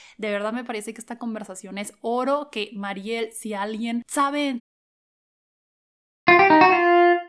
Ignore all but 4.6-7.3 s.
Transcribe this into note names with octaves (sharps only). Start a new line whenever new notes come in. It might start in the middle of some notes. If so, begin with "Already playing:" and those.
F4
G4
D#4
F#4
F4